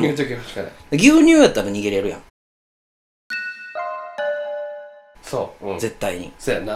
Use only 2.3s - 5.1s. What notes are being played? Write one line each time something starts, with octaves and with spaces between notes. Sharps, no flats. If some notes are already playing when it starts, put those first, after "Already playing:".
F#6 A#6 E7
D#5 F5 C6
D5 G#5 F#6